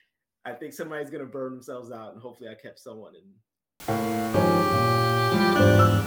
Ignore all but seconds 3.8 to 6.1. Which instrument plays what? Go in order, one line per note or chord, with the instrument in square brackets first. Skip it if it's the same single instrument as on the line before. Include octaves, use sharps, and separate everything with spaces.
[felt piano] A2 [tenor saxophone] A#3
[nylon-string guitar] D#3 F3 G#3 [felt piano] C#4 [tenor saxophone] G4
[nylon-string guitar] A#2
[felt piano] F3 G3 [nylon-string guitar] G#3 E4
[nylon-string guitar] E2 G#2 C5 [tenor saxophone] D4
[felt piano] E6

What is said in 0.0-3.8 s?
I think somebody's going to burn themselves out and hopefully I catch someone. And,